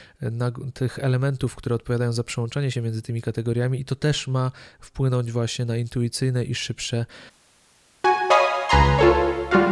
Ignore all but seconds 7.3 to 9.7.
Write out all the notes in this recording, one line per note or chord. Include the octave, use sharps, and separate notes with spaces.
F#4 G#5
C#5 D#5 F5 G#5 B5 D#6
C#2 B4 G#5 A#5 C6
F4 A4 C#5
G3 F4 F#4 F5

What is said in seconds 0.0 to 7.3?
tych elementów, które odpowiadają za przełączanie się między tymi kategoriami i to też ma wpłynąć właśnie na intuicyjne i szybsze,